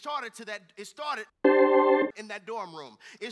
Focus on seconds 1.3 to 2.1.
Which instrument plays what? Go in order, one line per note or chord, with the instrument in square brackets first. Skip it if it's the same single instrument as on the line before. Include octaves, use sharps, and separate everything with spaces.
[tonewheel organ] D4 G4 C5 A5 C6